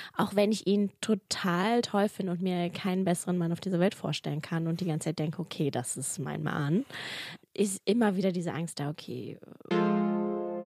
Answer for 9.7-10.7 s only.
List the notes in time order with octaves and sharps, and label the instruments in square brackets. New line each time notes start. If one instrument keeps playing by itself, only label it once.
[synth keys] F3 G#3 F4 A4 C5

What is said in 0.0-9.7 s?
Auch wenn ich ihn total toll finde und mir keinen besseren Mann auf dieser Welt vorstellen kann und die ganze Zeit denke, okay, das ist mein Mann, ist immer wieder diese Angst da, okay,